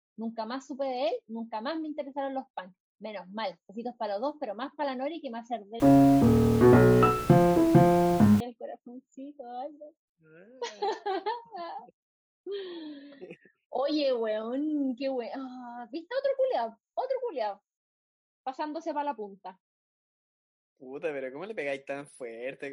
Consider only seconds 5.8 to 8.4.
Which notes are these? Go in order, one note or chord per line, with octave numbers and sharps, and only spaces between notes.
C#3
D#1
B2
B1
E6
F3
E4
F3
G#2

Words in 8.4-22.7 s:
el corazoncito. Oye, weón, qué weón. Ah, ¿Viste otro culiado? Otro culiado. Pasándose para la punta. Puta, pero ¿cómo le pegáis tan fuerte?